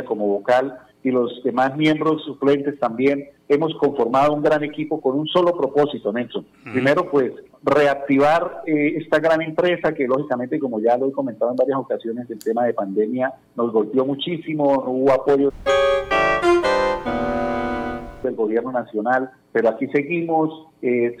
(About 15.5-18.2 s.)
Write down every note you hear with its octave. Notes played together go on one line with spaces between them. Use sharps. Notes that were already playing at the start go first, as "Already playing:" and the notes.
G4 G#4 C#5
D3 F3 G3 G4 C#5 E5
F4
G3 D4 B4 C5 D#5
D#2 A#2 B3